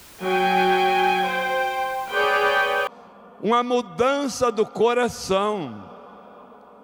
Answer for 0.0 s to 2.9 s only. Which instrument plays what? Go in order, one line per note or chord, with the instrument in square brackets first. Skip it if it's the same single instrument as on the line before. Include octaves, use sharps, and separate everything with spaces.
[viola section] F#3 G5 G#5
C5 G5
G#4 B4 C#5 D5 G5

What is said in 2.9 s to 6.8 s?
uma mudança do coração.